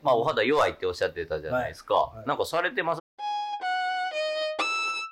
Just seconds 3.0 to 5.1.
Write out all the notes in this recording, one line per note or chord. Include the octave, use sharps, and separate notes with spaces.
G#5
F#5
D#5
E6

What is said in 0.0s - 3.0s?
まあ、お肌弱いっておっしゃってたじゃないですか。はいはいなんかされてます。